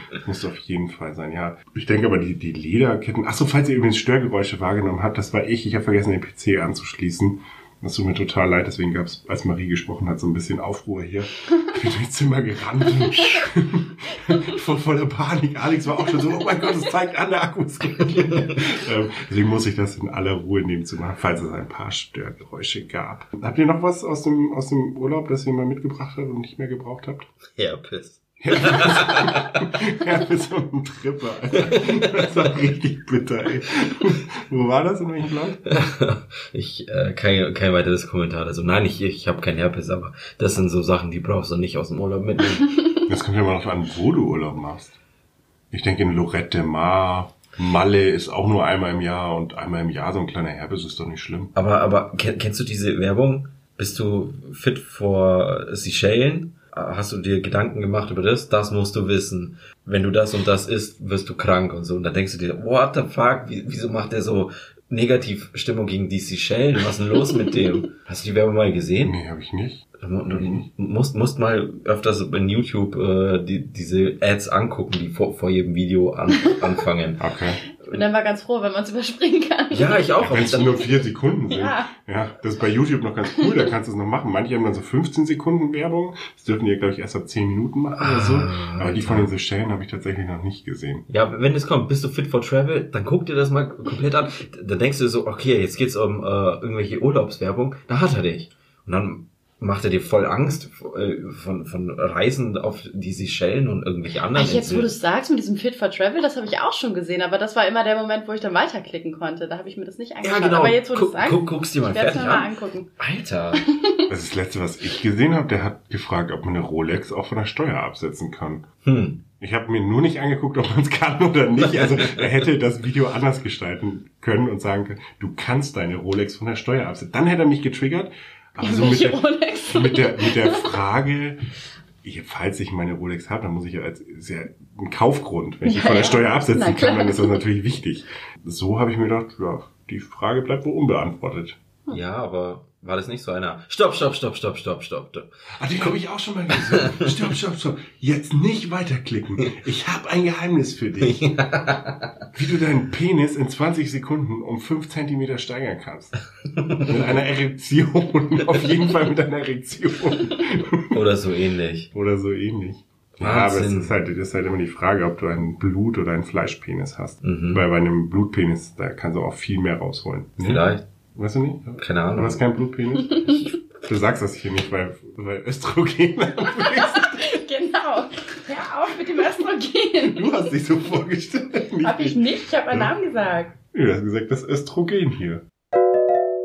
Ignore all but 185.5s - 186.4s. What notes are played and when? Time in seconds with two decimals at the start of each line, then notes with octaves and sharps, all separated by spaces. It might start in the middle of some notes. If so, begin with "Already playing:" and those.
185.73 F#4 B4 D5 F5
185.94 D#5
186.09 F5
186.15 E5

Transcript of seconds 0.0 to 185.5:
Das muss auf jeden Fall sein, ja. Ich denke aber die, die Lederketten. Ach so, falls ihr übrigens Störgeräusche wahrgenommen habt, das war ich. Ich habe vergessen, den PC anzuschließen. Das tut mir total leid, deswegen gab es, als Marie gesprochen hat, so ein bisschen Aufruhr hier. Ich bin durchs Zimmer gerannt. ich war voller Panik. Alex war auch schon so, oh mein Gott, es zeigt an, der Akku ist ähm, Deswegen muss ich das in aller Ruhe nehmen zu machen, falls es ein paar Störgeräusche gab. Habt ihr noch was aus dem, aus dem Urlaub, das ihr mal mitgebracht habt und nicht mehr gebraucht habt? Herpes. Ja, für so einen Tripper, Alter. Das war richtig bitter, ey. Wo war das? In welchem Land? Ich, äh, kein, kein weiteres Kommentar. Also nein, ich, ich habe kein Herpes, aber das sind so Sachen, die brauchst du nicht aus dem Urlaub mitnehmen. Das kommt ja mal noch an, wo du Urlaub machst. Ich denke in Lorette Mar, Malle ist auch nur einmal im Jahr und einmal im Jahr so ein kleiner Herpes ist doch nicht schlimm. Aber, aber kenn- kennst du diese Werbung? Bist du fit vor Seychellen? Hast du dir Gedanken gemacht über das? Das musst du wissen. Wenn du das und das isst, wirst du krank und so. Und dann denkst du dir, what the fuck? Wie, wieso macht der so negativ Stimmung gegen die Seychellen? Was ist denn los mit dem? Hast du die Werbung mal gesehen? Nee, habe ich nicht. Du, du musst, musst mal öfters in YouTube äh, die, diese Ads angucken, die vor, vor jedem Video an, anfangen. Okay. Und dann war ganz froh, wenn man es überspringen kann. Ja, ich auch. Wenn es Dann- nur vier Sekunden sind. Ja. ja. Das ist bei YouTube noch ganz cool, da kannst du es noch machen. Manche haben dann so 15 Sekunden Werbung. Das dürfen die, glaube ich, erst ab 10 Minuten machen oder so. Ah, Aber die von den Seychellen habe ich tatsächlich noch nicht gesehen. Ja, wenn es kommt, bist du fit for travel, dann guck dir das mal komplett an. Dann denkst du so, okay, jetzt geht's um äh, irgendwelche Urlaubswerbung, da hat er dich. Und dann macht er dir voll Angst äh, von, von Reisen auf die Seychellen und irgendwelche anderen Ach, jetzt wo du es sagst mit diesem Fit for Travel, das habe ich auch schon gesehen, aber das war immer der Moment, wo ich dann weiterklicken konnte. Da habe ich mir das nicht Ja, angeschaut. genau. Aber jetzt wo du es sagst, guck, guck's dir mal ich werde es fertig mir mal an. angucken. Alter. Das ist das Letzte, was ich gesehen habe, der hat gefragt, ob man eine Rolex auch von der Steuer absetzen kann. Hm. Ich habe mir nur nicht angeguckt, ob man es kann oder nicht. Also er hätte das Video anders gestalten können und sagen können, du kannst deine Rolex von der Steuer absetzen. Dann hätte er mich getriggert. Aber so mit der, Rolex? mit der, mit der Frage, ich, falls ich meine Rolex habe, dann muss ich ja als sehr ein Kaufgrund, wenn ich die Ja, von der ja. Steuer absetzen Na kann, dann ist das natürlich wichtig. So habe ich mir gedacht, ja, die Frage bleibt wohl unbeantwortet. Ja, aber war das nicht so einer? Stopp, stopp, stopp, stopp, stopp, stopp, stopp. Ah, den habe ich auch schon mal gesehen. stopp, stopp, stopp. Jetzt nicht weiterklicken. Ich habe ein Geheimnis für dich. Wie du deinen Penis in 20 Sekunden um 5 Zentimeter steigern kannst. Mit einer Erektion. Auf jeden Fall mit einer Erektion. Oder so ähnlich. Oder so ähnlich. Ja, aber es ist halt, ist halt immer die Frage, ob du einen Blut- oder einen Fleischpenis hast. Mhm. Weil bei einem Blutpenis, da kannst du auch viel mehr rausholen. Ne? Vielleicht. Weißt du nicht? Keine Du Ahnung. hast keinen Blutpenis? Du sagst das hier nicht, weil, weil Östrogen Genau. Hör auf mit dem Östrogen. Du hast dich so vorgestellt. Hab ich nicht, ich habe einen Namen gesagt. Du hast gesagt, das Östrogen hier.